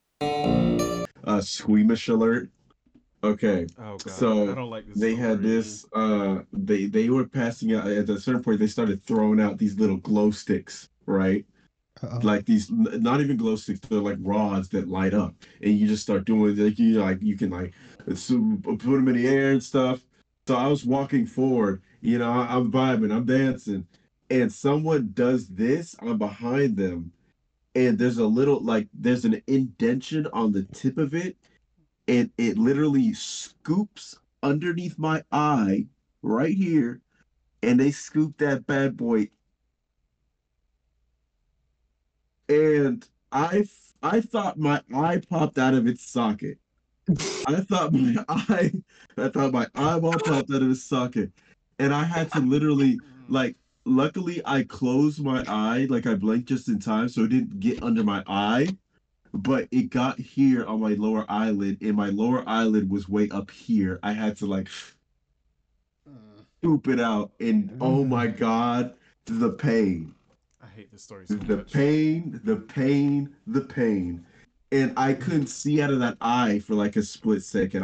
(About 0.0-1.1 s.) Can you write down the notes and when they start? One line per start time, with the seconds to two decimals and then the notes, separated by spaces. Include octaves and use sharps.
0.21 D3
0.44 A#1
0.79 D5